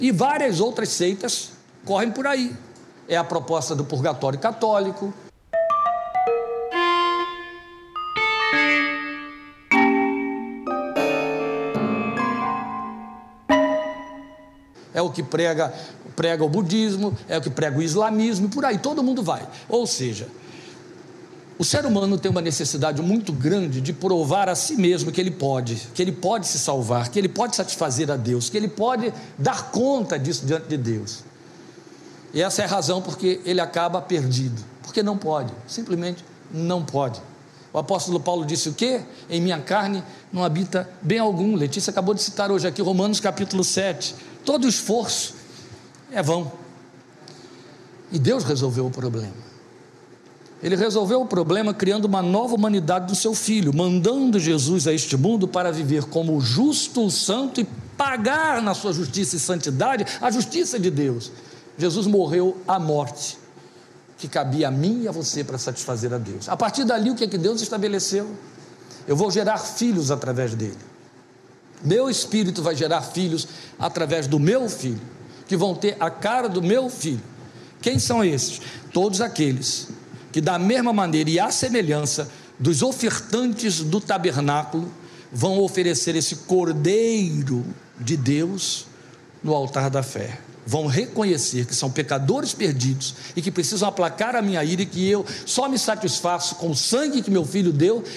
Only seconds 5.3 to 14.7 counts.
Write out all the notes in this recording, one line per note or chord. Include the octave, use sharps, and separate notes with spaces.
E5
D6
F5
F#5
A#4
F4
D#6
A4
D6 A#6
D4 G#6 C#7
A#3 C#4 G4 G5 A5 A#6
C4 F4 D5 G5 D#6
D3 D#3 C#4 D#4 A4 C#5 F5
A#3
A1 C#3 G#3 F#4
B3 B5 C6 G#6
F#5 G5 A#5
C#4 D#5 B5 B6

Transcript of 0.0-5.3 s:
E várias outras seitas correm por aí. É a proposta do purgatório católico,